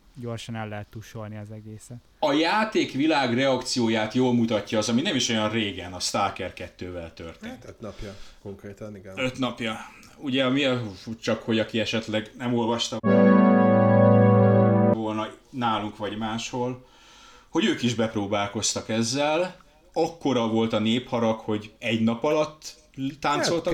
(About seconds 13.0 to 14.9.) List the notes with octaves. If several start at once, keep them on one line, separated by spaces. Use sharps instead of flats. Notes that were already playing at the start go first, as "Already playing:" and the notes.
A2 G3 B3 C#5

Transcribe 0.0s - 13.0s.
gyorsan el lehet tusolni az egészet. A játékvilág reakcióját jól mutatja az, ami nem is olyan régen a Stalker 2-vel történt. Hát öt napja konkrétan, igen. Öt napja. Ugye mi a, csak, hogy aki esetleg nem olvasta